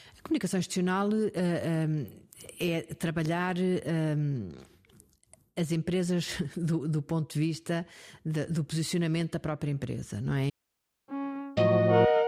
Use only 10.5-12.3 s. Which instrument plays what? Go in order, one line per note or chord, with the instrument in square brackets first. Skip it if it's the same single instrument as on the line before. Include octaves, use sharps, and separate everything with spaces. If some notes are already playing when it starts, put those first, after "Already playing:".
[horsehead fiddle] C#4
[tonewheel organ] A2 F3 F#4 [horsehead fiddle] F#3 [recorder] D#5
[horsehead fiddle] A#4 F#5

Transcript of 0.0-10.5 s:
A comunicação institucional uh, uh, é trabalhar as empresas do, do, ponto de vista de, do posicionamento da própria empresa, não é?